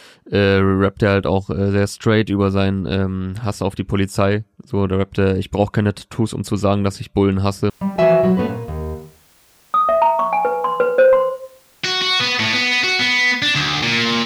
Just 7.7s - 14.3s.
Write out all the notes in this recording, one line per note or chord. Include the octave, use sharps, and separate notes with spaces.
G3
E3 F3 F#4 E5 G#5
B2 F#3 F#4
A3 B3 C#4 B4
A#2
D#2
D#6
E5
A#5
C#6
G#5
B4
C6
B4
C5
C6
F#4
F#4
B3
A2
B3
F#4
B3
D4
D2
A#2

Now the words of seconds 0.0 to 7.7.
äh, rappt er halt auch äh, sehr straight über seinen ähm, Hass auf die Polizei. So, da rappt er, ich brauche keine Tattoos, um zu sagen, dass ich Bullen hasse.